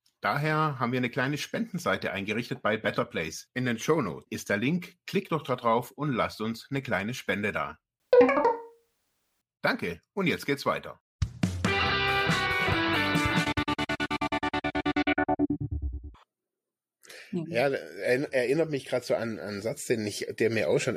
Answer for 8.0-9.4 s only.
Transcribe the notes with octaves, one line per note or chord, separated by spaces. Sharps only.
B4
C4
C#5
D4
A#4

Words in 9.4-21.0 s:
Danke und jetzt geht's weiter. Mhm. Ja, erinnert mich gerade so an, an einen Satz, den ich, der mir auch schon